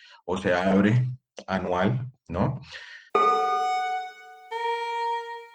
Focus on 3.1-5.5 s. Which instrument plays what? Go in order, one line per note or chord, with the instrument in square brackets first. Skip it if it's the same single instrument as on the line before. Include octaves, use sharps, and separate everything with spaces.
[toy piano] A4 [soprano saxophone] F#5
[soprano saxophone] A#4